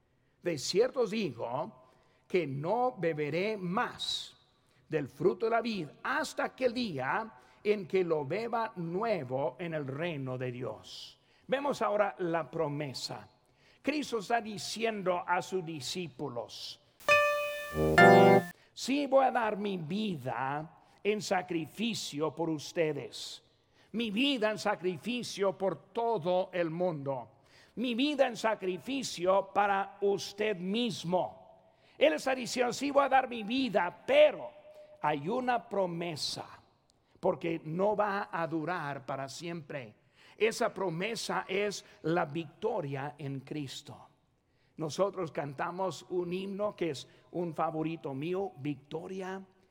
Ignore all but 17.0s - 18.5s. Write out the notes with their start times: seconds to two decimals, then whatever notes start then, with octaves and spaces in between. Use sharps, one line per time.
17.09 D5 D#7
17.72 D#2
17.98 B2 F3 G3 F5 A6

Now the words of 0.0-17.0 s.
De cierto digo, que no beberé más del fruto de la vid hasta aquel día en que lo beba nuevo en el reino de Dios. Vemos ahora la promesa. Cristo está diciendo a sus discípulos,